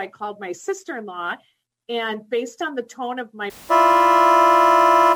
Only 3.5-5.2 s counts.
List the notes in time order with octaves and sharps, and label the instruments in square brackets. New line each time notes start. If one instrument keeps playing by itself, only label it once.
[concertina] E4 F4 D5 E5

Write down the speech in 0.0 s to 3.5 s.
I called my sister in law And based on the tone of my